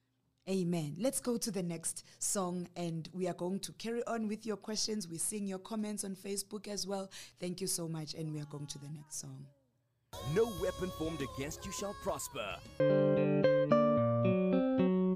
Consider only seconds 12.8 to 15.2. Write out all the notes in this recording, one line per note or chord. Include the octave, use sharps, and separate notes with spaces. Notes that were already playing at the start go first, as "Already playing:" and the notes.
Already playing: D3 C5
G3
D3
D3 C5
A#3 D5
A#2
F#3
C4
F#3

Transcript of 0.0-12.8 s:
Amen. Let's go to the next song and we are going to carry on with your questions. We're seeing your comments on Facebook as well. Thank you so much. And we are going to the next song. No weapon formed against you shall prosper.